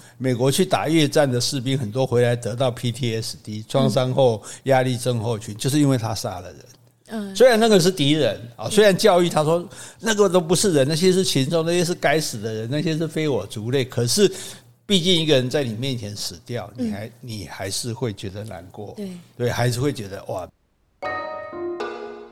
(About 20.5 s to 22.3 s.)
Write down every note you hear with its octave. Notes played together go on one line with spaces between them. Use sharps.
D5 D#5 F#5 A#5 D#6
F4
A#3 G#4 B4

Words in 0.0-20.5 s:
美国去打越战的士兵很多回来得到 PTSD 创伤后压力症候群，就是因为他杀了人。嗯，虽然那个是敌人啊，虽然教育他说那个都不是人，那些是禽兽，那些是该死的人，那些是非我族类，可是。毕竟一个人在你面前死掉，你还你还是会觉得难过，对对，还是会觉得哇。